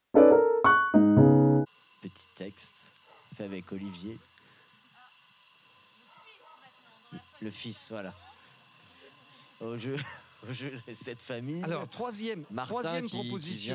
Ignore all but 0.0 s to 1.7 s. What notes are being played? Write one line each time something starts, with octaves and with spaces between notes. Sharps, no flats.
C#4 D#4 A4 B4 C#5 D5
A4 A#4
C#6 F#6
G#2 D#4
C#3 B3 D#4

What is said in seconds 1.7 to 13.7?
petit texte fait avec Olivier. Le fils, voilà. Au jeu, cette famille. Alors, troisième, Martin troisième qui, proposition.